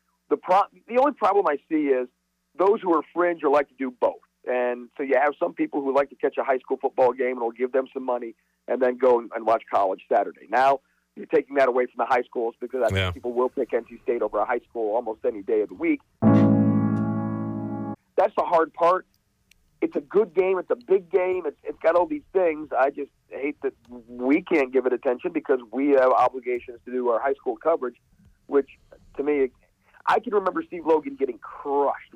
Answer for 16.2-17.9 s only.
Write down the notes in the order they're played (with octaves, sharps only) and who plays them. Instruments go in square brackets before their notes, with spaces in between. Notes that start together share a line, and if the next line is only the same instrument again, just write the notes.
[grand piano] A2 E3 G#3 C#4